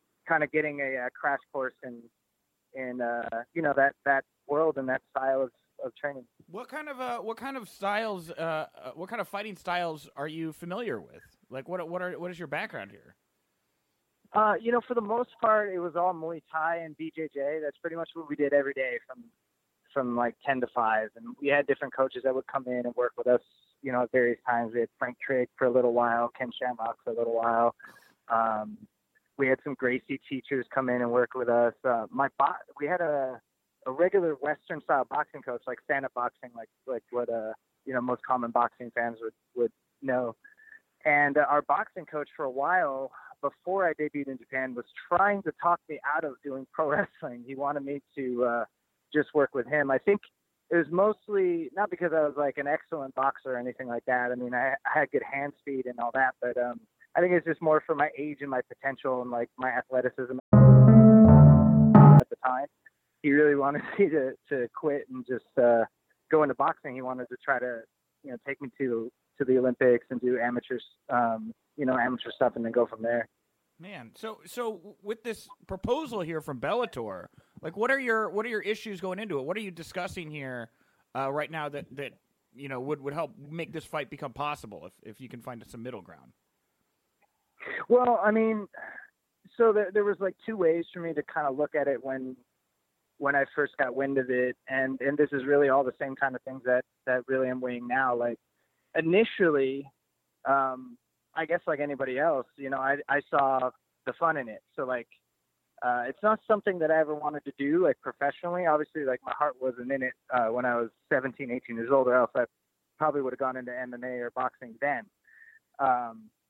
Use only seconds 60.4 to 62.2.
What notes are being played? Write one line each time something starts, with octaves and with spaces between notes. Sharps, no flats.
C2 C3 G#3
A3
F2 D3
D3 G#3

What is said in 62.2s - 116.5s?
at the time he really wanted me to to quit and just uh, go into boxing. He wanted to try to you know take me to to the Olympics and do amateur, um, you know, amateur stuff, and then go from there. Man, so so with this proposal here from Bellator, like what are your what are your issues going into it? What are you discussing here uh, right now that that you know would would help make this fight become possible if if you can find some middle ground? Well, I mean, so there, there was like two ways for me to kind of look at it when when I first got wind of it, and and this is really all the same kind of things that that really I'm weighing now. Like initially, um, I guess like anybody else, you know, I I saw the fun in it. So like, uh, it's not something that I ever wanted to do like professionally. Obviously, like my heart wasn't in it uh, when I was 17, 18 years old, or else I probably would have gone into MMA or boxing then. Um,